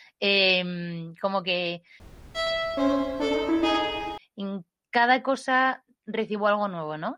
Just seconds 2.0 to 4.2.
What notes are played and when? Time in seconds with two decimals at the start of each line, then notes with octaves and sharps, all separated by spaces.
2.35 E5
2.77 C#4 C5
3.20 D4 A4
3.34 D#4
3.48 E4
3.63 D#4 G#4